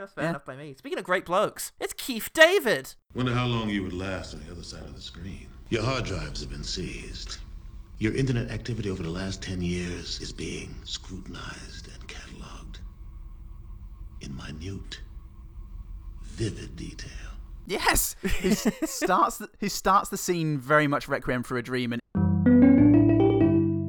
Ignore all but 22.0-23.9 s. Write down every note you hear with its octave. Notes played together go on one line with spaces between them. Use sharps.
F#2 E3 G3
B3
C#4
A1 A2 F#3 D4
E4
E4
G4
G4
G2 D3 G3 E4